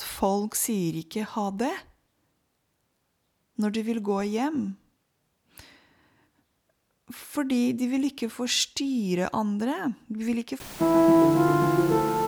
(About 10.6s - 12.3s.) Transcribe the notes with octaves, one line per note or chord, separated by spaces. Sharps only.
E3 E4
E3
E3
D3
E3 F4
D3
E3
F3
A3 A4